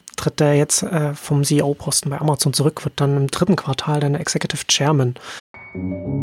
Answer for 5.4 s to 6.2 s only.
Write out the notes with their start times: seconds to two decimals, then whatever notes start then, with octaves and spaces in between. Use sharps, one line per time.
5.54 C#7
5.75 F#2
5.91 D5
6.05 C#2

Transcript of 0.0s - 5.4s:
tritt er jetzt äh, vom CEO-Posten bei Amazon zurück, wird dann im dritten Quartal dann Executive Chairman